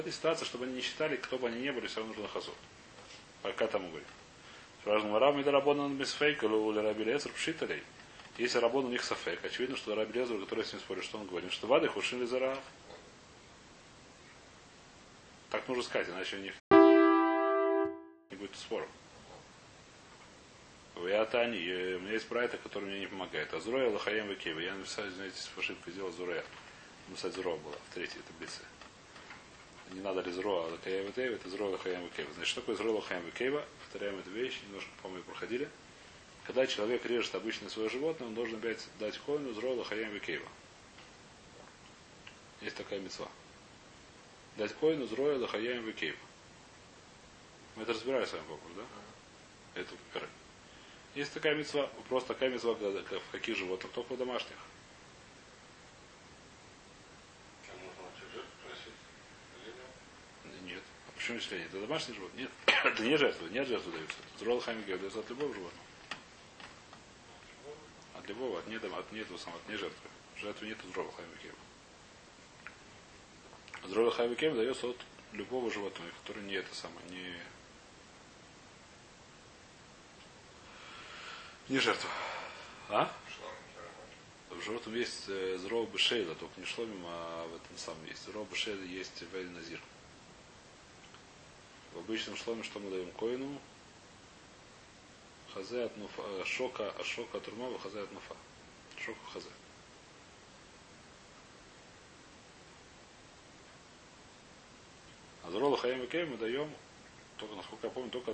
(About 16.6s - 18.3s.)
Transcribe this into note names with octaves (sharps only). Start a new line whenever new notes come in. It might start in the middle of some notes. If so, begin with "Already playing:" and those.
E4 G4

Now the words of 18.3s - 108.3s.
не будет споров. Я Тани, у меня есть брайта, который мне не помогает. А Зурея Лахаем Векева. Я написал, знаете, ошибку сделал Зурея. Написать Зуро было в третьей таблице. Не надо ли Зуро, Лахаем Векева, это Зуро Лахаем Векева. Значит, что такое Зуро Лахаем Векева? Повторяем эту вещь, немножко, по-моему, проходили. Когда человек режет обычное свое животное, он должен опять дать коину Зуро Лахаем Векева. Есть такая мецва. Дать коину Зуро Лахаем Векева. Мы это разбирали с вами, Богу, да? Это. Есть такая мецва, просто такая мецва, в каких животных, только в домашних. Нет? Нет. А почему членение? Это домашний животное? Нет. Это не жертва. Нет жертвы даются. Зрол хамига дается от любого животного. От любого, от не, дома, от не этого самого, от не жертвы. Жертвы нет зрол хамикева. Зрол хамикева дается от любого животного, который не это самое, не Не жертва. А? В животном есть э, зрова бешейла, только не шломим, а в этом самом есть. Зрова бешейла есть в назир. В обычном шломе что мы даем коину? Хазе от нуфа, э, шока, а шока от урмава, хазе от нуфа. Шока хазе. А зрова хаем и мы даем, только, насколько я помню, только